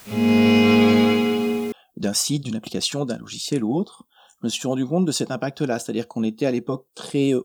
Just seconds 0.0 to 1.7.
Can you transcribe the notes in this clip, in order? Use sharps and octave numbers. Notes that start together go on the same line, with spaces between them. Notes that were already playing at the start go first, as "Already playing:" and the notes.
G#2 A#3 G#4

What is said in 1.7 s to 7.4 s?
d'un site, d'une application, d'un logiciel ou autre, je me suis rendu compte de cet impact-là, c'est-à-dire qu'on était à l'époque très euh,